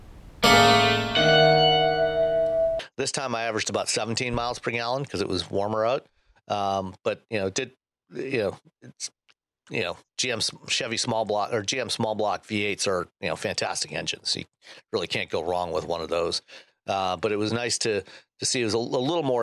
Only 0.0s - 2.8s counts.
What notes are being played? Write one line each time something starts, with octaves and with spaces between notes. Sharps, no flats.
A1 A3 A#3 G#4 D5
D#3 D4 E5 F#5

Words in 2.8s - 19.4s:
This time I averaged about 17 miles per gallon because it was warmer out. Um, but, you know, did, you know, it's, you know, GM Chevy small block or GM small block V8s are, you know, fantastic engines. You really can't go wrong with one of those. Uh, but it was nice to, to see it was a, a little more